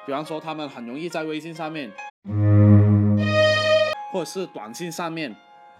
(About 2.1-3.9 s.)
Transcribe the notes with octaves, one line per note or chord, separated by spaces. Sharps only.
G#2
D#5